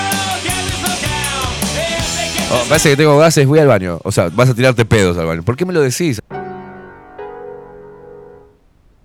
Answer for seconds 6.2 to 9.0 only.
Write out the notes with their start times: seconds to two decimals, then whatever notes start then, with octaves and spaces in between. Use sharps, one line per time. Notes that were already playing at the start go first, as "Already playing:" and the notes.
6.31 F#1 G3 F#4 G4 F#5
7.18 G#4 A#4 B4